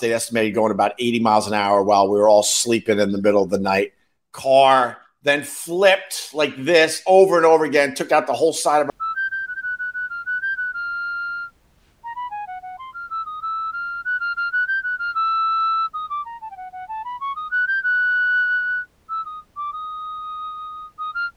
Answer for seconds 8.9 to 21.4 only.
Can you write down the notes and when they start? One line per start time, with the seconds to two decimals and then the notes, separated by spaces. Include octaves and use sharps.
9.00 E6
9.16 G6
9.31 G6
9.47 F#6
9.56 G6
9.62 F#6
9.79 F#6
9.94 F#6
10.10 F6
10.26 F#6
10.42 G6
10.57 F#6
10.74 F6
12.04 A#5
12.16 B5
12.31 G#5
12.47 F#5
12.62 F#5
12.78 C6
12.94 F6
13.10 E6
13.26 D#6
13.42 E6
13.73 F6
14.05 F#6
14.20 F6
14.37 F6
14.52 F#6
14.67 G6
14.83 F#6
14.99 F6
15.15 E6
15.94 D#6
16.10 D6
16.25 A#5
16.41 A5
16.51 G5
16.57 F#5
16.72 F#5
16.88 A5
17.05 B5
17.20 C#6
17.36 D#6
17.51 F#6
17.67 G6
17.83 F#6
19.09 E6
19.25 D#6
19.56 D6
19.73 D#6
20.99 D#6
21.14 F6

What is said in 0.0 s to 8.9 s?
They estimated going about 80 miles an hour while we were all sleeping in the middle of the night. Car then flipped like this over and over again, took out the whole side of